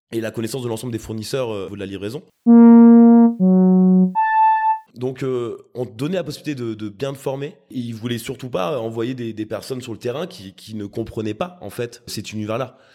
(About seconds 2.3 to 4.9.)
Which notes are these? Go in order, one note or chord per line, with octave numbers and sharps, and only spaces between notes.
A#3
F#3
A5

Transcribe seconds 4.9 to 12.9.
Donc, euh, on te donnait la possibilité de, de bien te former. Et ils voulaient surtout pas envoyer des, des personnes sur le terrain qui, qui ne comprenaient pas en fait cet univers-là.